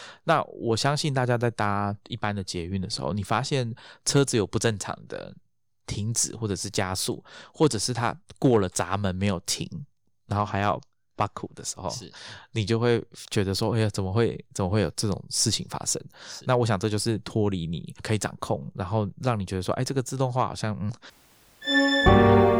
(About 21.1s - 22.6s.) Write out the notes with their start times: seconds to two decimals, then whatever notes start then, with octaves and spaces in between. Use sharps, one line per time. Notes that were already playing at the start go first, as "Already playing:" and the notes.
21.65 C#4 A6
22.06 G2 A#3 F#4 G4 D5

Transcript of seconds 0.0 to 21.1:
那我相信大家在搭一般的捷运的时候，你发现车子有不正常的停止或者是加速，或者是它过了闸门没有停，然后还要。巴苦的时候，是，你就会觉得说，哎呀，怎么会，怎么会有这种事情发生？那我想这就是脱离你可以掌控，然后让你觉得说，哎，这个自动化好像嗯，